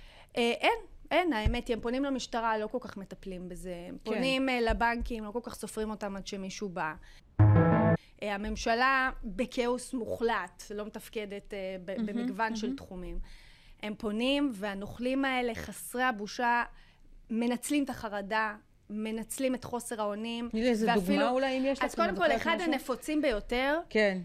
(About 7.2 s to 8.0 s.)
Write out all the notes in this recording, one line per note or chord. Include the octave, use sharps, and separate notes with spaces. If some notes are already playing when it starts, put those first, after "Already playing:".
G#2
E3
A3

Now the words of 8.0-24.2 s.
אה, הממשלה בכאוס מוחלט, לא מתפקדת אה, במגוון של תחומים. הם פונים, והנוכלים האלה, חסרי הבושה, מנצלים את החרדה, מנצלים את חוסר האונים. תני לי איזה דוגמה אולי, אם יש לך. אז קודם כל, אחד משהו? הנפוצים ביותר, כן.